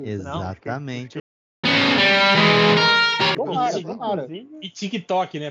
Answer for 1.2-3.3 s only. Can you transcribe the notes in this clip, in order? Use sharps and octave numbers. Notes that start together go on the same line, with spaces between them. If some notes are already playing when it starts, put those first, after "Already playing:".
C#3 B3
G3
E3 G#3
A#4
G4 C#5